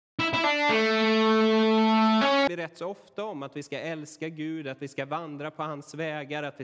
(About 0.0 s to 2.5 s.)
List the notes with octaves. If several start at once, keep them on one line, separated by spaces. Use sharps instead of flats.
E4
E4
D4
A3
C#4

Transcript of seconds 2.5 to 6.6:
vi rätt så ofta om, att vi ska älska Gud, att vi ska vandra på hans vägar, att vi